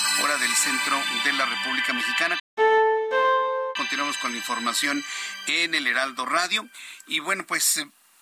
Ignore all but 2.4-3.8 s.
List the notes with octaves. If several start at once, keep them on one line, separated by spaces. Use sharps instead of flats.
A4
C5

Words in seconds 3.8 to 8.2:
Continuamos con la información en el Heraldo Radio. Y bueno, pues eh,